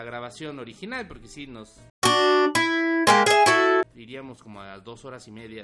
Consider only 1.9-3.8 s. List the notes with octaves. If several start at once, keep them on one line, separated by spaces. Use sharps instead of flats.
D4 F#4
E4
G#3 A#3 G4
G#4 E5
E4 F#4 A4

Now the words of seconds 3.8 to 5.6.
iríamos como a las dos horas y media